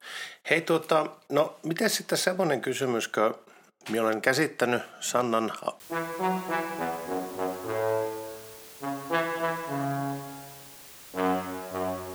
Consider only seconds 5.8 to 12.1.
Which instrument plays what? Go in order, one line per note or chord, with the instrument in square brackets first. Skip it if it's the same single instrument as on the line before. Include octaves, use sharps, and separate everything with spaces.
[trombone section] E3
F#3
E3
E2
F#2
F#2
A2
C#3
E3
E3
C#3
F#2
F#2